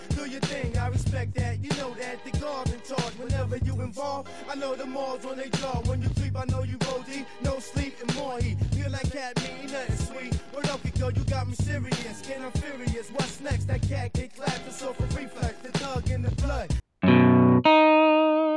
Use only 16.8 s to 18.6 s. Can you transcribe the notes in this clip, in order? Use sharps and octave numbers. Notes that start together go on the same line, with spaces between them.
F#2 B2
D#4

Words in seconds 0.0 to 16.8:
Do your thing, I respect that. You know that the guard in charge whenever you involved. I know the malls on they jaw. When you creep, I know you roll deep. No sleep and more heat. Feel like cat me, nothing sweet. But okay, girl, you got me serious. Get I'm furious. What's next? That cat get clapped. It's over reflex. The thug in the blood.